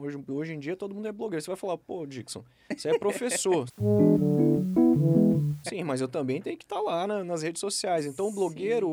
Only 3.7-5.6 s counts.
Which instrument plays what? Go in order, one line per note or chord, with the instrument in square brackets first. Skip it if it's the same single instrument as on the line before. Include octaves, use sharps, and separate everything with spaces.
[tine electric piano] A2 [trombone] G#3
[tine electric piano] E3 B3 D4 F#4
[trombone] D3 [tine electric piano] F#3
[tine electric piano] B3 E4
F#3
B3 E4
[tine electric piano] D3 [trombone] E3
[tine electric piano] G#3 B3
D3